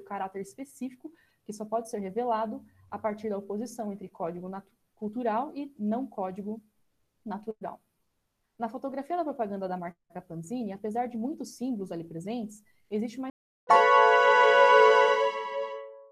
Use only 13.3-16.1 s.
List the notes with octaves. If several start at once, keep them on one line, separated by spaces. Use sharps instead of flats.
A4 B4 C#5 F5 A5 B5 C#6